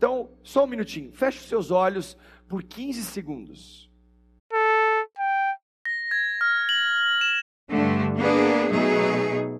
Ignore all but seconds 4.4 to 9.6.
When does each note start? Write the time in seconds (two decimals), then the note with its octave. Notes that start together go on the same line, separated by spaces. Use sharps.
4.53 A4
5.19 G5
5.85 A#6
6.11 G#6
6.41 F6
6.69 F#7
7.21 E7
7.70 G2 D3 A3
8.18 A#3 B3 D4 G#4
8.72 B2 F#3 A3 D#4 G#4